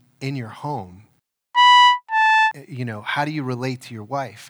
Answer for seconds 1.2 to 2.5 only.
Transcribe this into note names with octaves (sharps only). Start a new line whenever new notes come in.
B5
A5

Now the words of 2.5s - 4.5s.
You know, how do you relate to your wife?